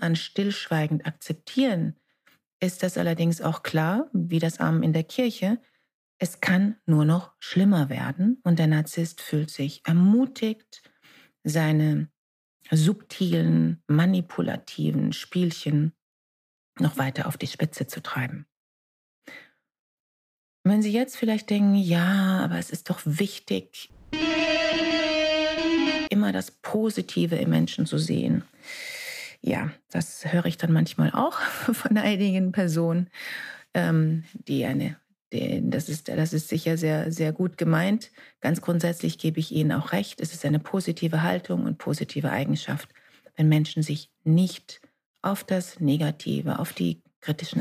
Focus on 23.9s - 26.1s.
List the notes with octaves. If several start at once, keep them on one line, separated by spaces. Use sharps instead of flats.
D#4
E4
D#4
E4
D#4
E4
D#4
E4
D#4
E4
D#4
E4
C#4
D#4